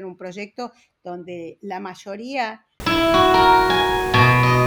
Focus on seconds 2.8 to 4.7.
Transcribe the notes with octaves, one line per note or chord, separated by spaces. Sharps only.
E4
F#4
A#4
G#5
B2
D#5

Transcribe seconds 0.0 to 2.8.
un proyecto donde la mayoría